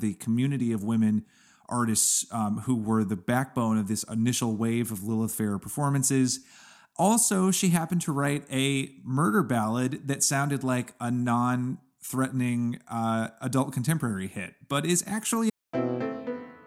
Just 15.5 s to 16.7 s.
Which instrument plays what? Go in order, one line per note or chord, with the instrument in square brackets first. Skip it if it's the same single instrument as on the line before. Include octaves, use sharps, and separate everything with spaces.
[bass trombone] B2 [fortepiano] C4 E4
[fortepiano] A3 C4
B3